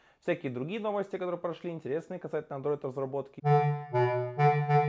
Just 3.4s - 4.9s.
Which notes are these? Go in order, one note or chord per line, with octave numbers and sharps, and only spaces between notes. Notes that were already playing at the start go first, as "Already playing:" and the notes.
D3
B2
D3
D3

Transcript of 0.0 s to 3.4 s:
Всякие другие новости, которые прошли, интересные касательно Android разработки.